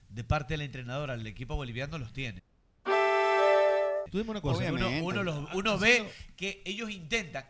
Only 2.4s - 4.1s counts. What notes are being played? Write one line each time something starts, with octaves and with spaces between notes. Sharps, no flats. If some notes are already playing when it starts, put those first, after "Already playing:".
G4 A4 E5
D5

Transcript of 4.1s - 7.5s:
Tú dime una cosa. Uno, uno los- uno ve que ellos intentan.